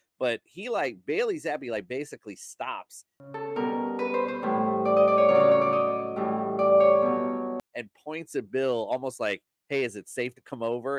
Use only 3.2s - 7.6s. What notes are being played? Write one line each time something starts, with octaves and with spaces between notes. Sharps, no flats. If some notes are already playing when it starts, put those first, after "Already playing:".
Already playing: C#3
A4
B2 G3 A#4
B4
C5
C5
A2 E3 G3
D5
D#5
D5
C#5
C#3 F#3 C#5
D5
C#5
C#5
D5
D#5
A2 E3 G3
D5
C#5
B2 F#3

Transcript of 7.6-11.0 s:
and points at Bill almost like, hey, is it safe to come over?